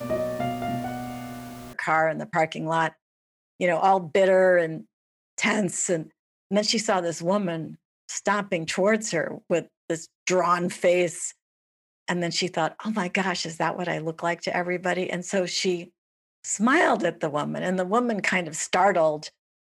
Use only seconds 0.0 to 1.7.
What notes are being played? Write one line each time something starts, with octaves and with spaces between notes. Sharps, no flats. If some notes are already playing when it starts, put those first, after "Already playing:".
Already playing: B2 A#3 D5
F#3 D#5
B2 F5
F5
B2
F#5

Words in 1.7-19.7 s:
car in the parking lot, you know, all bitter and tense. And, and then she saw this woman stomping towards her with this drawn face. And then she thought, oh my gosh, is that what I look like to everybody? And so she smiled at the woman, and the woman kind of startled.